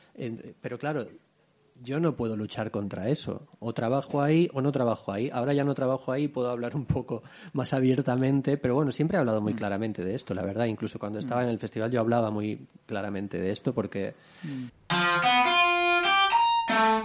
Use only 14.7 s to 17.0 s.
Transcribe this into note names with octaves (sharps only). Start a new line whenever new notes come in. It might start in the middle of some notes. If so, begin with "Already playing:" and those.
F3
B3
F4
G4
A#5
A3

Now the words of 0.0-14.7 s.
En- pero claro, yo no puedo luchar contra eso. O trabajo ahí o no trabajo ahí. Ahora ya no trabajo ahí, puedo hablar un poco más abiertamente, pero bueno, siempre he hablado muy claramente de esto, la verdad. Incluso cuando estaba en el festival yo hablaba muy claramente de esto porque